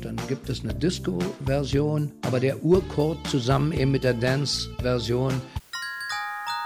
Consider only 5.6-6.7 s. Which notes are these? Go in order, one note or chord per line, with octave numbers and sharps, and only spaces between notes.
C6 F6 A#6
G#6
G#6
G#5 D#6 F#6 A#6
A#5 D#6 F#6